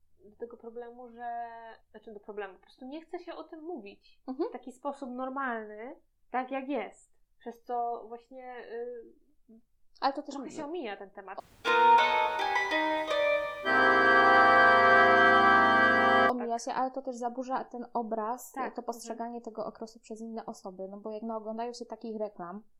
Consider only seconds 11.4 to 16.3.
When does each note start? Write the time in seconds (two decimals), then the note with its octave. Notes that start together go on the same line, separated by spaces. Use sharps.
11.65 A#3 B3 F4 A#4
11.98 A4 C#5 D#5 F#5
12.39 G4 G#5
12.55 B5
12.71 D#4
13.08 D5 D#5
13.65 G#2 A#3 C4 E4 G4 G6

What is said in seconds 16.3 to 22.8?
omija tak? się, ale to też zaburza ten obraz, Tak, to postrzeganie tego okresu przez inne osoby, no bo jak no, oglądają się takich reklam,